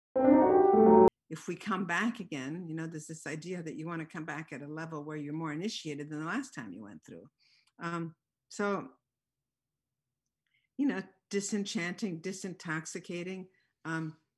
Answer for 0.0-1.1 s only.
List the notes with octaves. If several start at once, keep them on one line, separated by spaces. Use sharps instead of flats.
C4
D4
D#4
F#4
G4
A3
F#3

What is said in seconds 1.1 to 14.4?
if we come back again, you know, there's this idea that you want to come back at a level where you're more initiated than the last time you went through. Um, so, you know, disenchanting, disintoxicating, um,